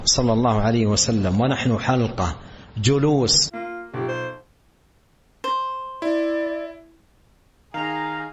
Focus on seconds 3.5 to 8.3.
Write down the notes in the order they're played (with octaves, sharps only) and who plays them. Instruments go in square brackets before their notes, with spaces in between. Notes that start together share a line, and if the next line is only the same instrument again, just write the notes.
[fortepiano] A#3 [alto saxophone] F4
[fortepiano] B1 F3 [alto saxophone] G4
[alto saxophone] C5
[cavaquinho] C5
[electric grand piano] E4 [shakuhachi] D5
[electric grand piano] D#3 D#4 [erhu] G#4 [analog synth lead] F5 [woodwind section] A#5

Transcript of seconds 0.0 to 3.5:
صلى الله عليه وسلم ونحن حلقة جلوس